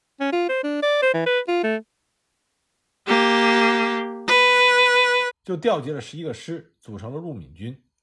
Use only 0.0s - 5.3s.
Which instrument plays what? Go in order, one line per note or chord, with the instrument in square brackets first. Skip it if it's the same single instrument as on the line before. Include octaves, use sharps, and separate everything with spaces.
[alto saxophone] C#4
F4
C5
D4
D5
C5
E3
B4
F4
A3
[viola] A#3 G4
B4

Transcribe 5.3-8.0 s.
就调集了十一个师，组成了入闽军，